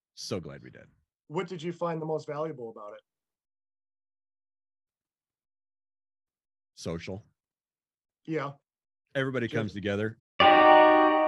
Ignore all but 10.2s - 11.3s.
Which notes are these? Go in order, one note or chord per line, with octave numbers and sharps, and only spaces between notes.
D#4 F#4 G4 D5